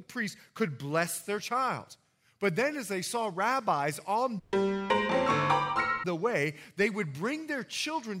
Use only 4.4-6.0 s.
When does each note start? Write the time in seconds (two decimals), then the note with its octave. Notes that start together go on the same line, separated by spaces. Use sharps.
4.53 G3
4.90 G#3 C5 A#5 A#6 D7 F#7
5.09 F2 C4 C#4
5.26 G#1 D3 C#6 E6
5.50 G5 A#5 B5 D6
5.76 C6 E6 F6 A#6 C#7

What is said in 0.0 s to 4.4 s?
priest could bless their child. But then, as they saw rabbis on